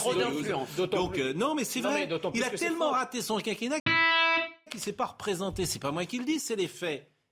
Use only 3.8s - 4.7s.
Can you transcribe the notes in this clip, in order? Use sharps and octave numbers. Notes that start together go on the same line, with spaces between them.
E4